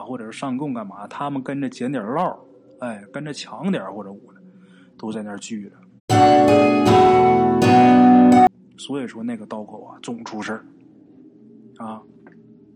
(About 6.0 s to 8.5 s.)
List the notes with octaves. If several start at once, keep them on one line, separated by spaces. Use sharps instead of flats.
B2 A3 D4 F#4 F#5
G#4 G#5
E2 B2 A3 E4 F#4 F#5
B2 F#3 B3 D4
F#5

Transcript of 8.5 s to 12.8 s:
所以说那个道口啊，总出事啊。